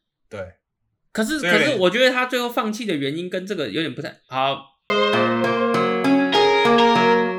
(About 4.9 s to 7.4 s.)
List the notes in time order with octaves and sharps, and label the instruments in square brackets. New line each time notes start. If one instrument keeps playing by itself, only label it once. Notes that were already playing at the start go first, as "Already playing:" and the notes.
Already playing: [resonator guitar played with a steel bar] G#3 [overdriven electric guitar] C5
[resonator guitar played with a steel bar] A#2
A#3
F#3
C#4
[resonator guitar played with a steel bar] G#4 [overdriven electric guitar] A#4
[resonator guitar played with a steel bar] A#3
[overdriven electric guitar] A#4
[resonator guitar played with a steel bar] F#3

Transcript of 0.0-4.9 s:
对，可是，可是，我觉得他最后放弃的原因跟这个有点不太好。